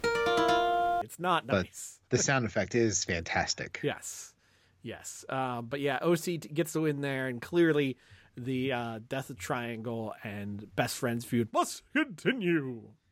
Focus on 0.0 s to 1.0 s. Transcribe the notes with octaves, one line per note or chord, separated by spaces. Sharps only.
A#4
D5
F4
E4
F4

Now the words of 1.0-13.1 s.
It's not But nice. the sound effect is fantastic. Yes, yes. Um, but yeah, OC t- gets the win there, and clearly the uh, Death of Triangle and Best Friends feud must continue.